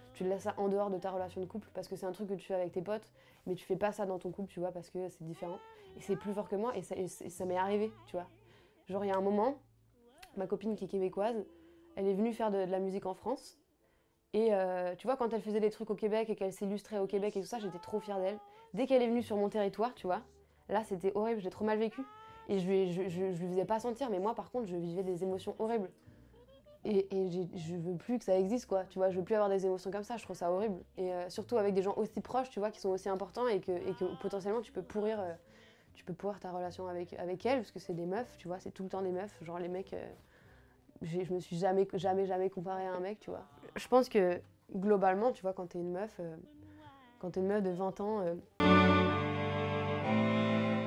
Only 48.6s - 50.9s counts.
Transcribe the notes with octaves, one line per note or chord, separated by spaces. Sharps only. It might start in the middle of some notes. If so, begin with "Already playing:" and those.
Already playing: F#2 F#3 A3 D4
G2 D3 A3
A2 E3 G3 C4